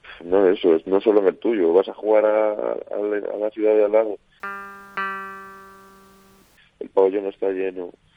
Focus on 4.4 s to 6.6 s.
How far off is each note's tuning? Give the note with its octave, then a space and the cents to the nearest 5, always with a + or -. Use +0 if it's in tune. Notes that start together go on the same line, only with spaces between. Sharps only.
G3 +15
G3 -20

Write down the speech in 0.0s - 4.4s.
no eso, es no solo en el tuyo, vas a jugar a, a, a la ciudad de al lado,